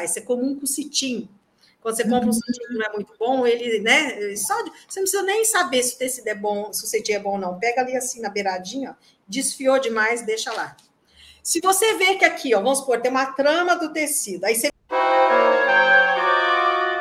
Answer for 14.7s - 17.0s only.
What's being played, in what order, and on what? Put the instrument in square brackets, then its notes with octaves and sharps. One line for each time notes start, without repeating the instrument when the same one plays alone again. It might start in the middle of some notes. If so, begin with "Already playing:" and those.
[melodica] D#4 E4 [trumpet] F#4 [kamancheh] C5 G5
[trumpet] A#3 [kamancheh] C5 C#5
[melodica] F#3 [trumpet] G5
[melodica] F4 D#5 [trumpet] F#4 [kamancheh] D6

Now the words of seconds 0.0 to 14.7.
Isso é comum com cetim. Quando você compra um cetim que não é muito bom, ele, né? Só, você não precisa nem saber se o tecido é bom, se o cetim é bom ou não. Pega ali assim na beiradinha, desfiou demais, deixa lá. Se você vê que aqui, ó, vamos supor, tem uma trama do tecido, aí você